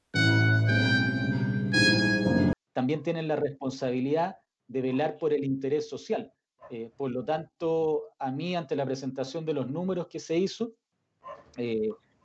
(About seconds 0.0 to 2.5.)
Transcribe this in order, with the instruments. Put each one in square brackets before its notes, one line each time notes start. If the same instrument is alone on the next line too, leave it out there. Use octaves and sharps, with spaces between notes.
[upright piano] A1 A2 E3 [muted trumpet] F#5
[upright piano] B1 B2 G#3 C4 [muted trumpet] G5
[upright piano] C#2 B2 G3
[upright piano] A#1 G#2 E3 G3 [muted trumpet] G#5
[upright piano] F#1 F#2 D3 F3 A#3